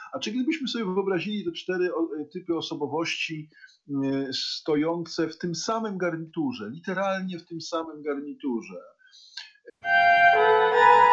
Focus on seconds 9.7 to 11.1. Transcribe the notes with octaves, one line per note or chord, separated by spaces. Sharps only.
F5 G5 G6
A4 B4 F#5
B4 G#5 A#5 A6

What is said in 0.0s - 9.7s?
A czy gdybyśmy sobie wyobrazili te cztery typy osobowości stojące w tym samym garniturze, literalnie w tym samym garniturze,